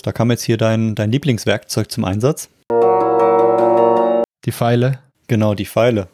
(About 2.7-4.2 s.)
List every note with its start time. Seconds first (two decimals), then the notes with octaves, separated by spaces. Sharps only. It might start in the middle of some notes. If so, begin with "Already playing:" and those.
Already playing: A#2 A#3
2.82 F#3
3.00 E4
3.19 F#3
3.39 A#2
3.58 A#2
3.77 A#2 A#5
3.96 A#2 A#5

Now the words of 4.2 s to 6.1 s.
Die Pfeile. Genau, die Pfeile.